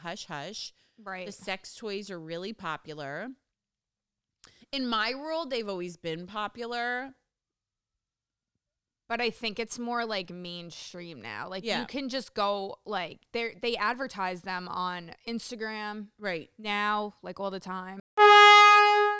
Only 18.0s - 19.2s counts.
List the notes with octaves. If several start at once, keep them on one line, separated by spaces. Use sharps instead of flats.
G#4